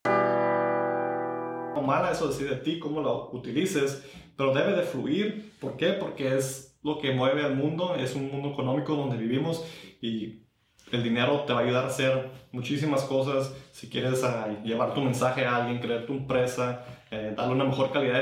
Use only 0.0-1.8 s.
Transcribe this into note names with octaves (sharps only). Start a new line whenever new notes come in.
B2 E3 G3 G4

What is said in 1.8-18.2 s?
o mala, eso decide de ti cómo lo utilices pero debe de fluir. ¿Por qué? Porque es lo que mueve al mundo, es un mundo económico donde vivimos y el dinero te va a ayudar a hacer muchísimas cosas. Si quieres ah, llevar tu mensaje a alguien, crear tu empresa, eh, darle una mejor calidad